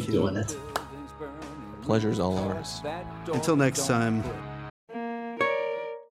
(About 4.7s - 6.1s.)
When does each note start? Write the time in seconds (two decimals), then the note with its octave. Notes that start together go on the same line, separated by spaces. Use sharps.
4.90 A#3
5.41 A#4 C#5 D5